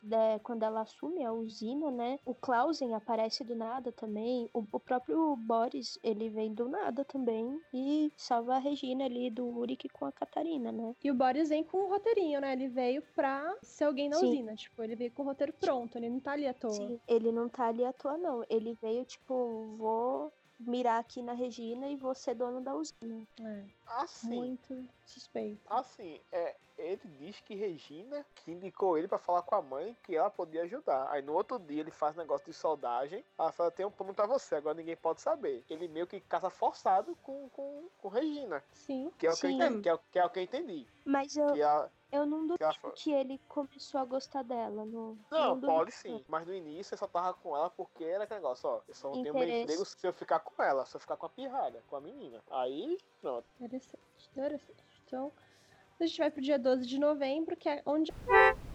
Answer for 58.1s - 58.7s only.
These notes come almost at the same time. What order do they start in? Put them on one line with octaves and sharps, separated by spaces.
B4 G4 A4 C5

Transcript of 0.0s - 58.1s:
né, quando ela assume a usina, né? O Clausen aparece do nada também. O, o próprio Boris, ele vem do nada também e salva a Regina ali do Uric com a Catarina, né? E o Boris vem com um roteirinho, né? Ele veio pra ser alguém na Sim. usina. Tipo, ele veio com o roteiro pronto. Ele não tá ali à toa. Sim, ele não tá ali à toa, não. Ele veio, tipo, vou mirar aqui na Regina e vou ser dono da usina. É, Assim, muito suspeito. assim, é, ele diz que Regina que indicou ele pra falar com a mãe que ela podia ajudar. Aí no outro dia ele faz negócio de soldagem. Ela fala, tem um plano pra você, agora ninguém pode saber. Ele meio que caça forçado com, com, com Regina. Sim. Que é, o que, eu Sim. entendi, que, é, o- que é o que eu entendi. Mas eu, Que a, eu não duvido que que ele começou a gostar dela. No, Não, pode sim. Mas no início eu só tava com ela porque era aquele negócio, ó. Eu só não tenho Interesse. emprego se eu ficar com ela, se eu ficar com a pirralha, com a menina. Aí, pronto. Interessante, interessante. Então, a gente vai pro dia 12 de novembro, que é onde